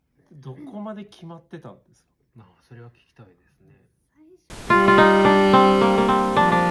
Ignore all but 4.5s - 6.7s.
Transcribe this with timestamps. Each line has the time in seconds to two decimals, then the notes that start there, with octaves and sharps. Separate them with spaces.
4.70 G3 F4
4.88 F4
4.98 D#4
5.25 D4
5.53 C4
5.81 A#3
5.98 A#3
6.08 C4
6.36 F3 D4
6.52 D4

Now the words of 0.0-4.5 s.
どこまで決まってたんですか、まあそれは聞きたいですね